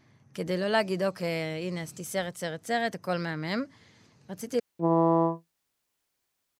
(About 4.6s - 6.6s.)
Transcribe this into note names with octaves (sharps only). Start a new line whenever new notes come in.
E3